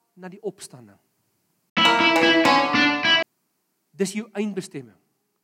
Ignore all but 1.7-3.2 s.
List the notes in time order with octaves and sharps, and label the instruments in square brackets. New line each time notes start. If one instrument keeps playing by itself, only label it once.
[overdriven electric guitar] E4
[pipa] A#3
[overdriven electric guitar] E4
[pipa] E3
[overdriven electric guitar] E4
[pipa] D3 [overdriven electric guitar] C#4
[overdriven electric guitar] D4
E4